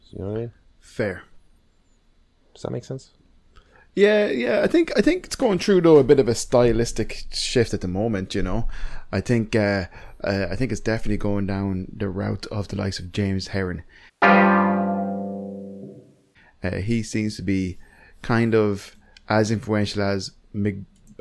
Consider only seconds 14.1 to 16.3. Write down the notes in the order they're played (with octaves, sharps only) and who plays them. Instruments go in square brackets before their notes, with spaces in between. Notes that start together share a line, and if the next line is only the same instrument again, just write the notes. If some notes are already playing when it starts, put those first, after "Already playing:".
[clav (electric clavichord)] G2 F3 G3 C#4 F4 G4